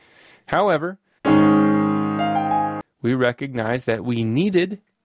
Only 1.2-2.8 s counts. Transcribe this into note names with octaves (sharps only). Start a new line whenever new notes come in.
G#2 D#3 G#3 C#4
F5
G5
G#5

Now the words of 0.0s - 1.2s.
However,